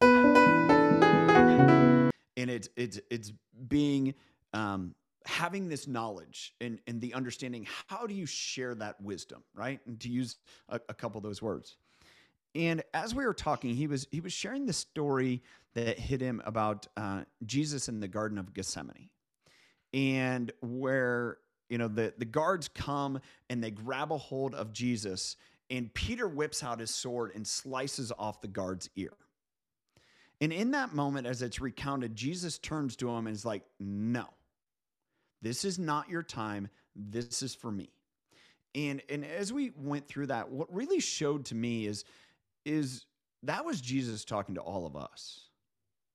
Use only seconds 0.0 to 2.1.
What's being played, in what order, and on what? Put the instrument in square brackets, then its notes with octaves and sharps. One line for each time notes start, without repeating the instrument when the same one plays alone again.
[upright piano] B3 [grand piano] B4
[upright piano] D4
[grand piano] B4
[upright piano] E3
[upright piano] D4 [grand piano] A4
[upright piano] E3
[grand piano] G#4
[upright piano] E3
[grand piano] G#4
[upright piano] B3 [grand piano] F#4
[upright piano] C#3 [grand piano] F#4
[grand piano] E4
[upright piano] B3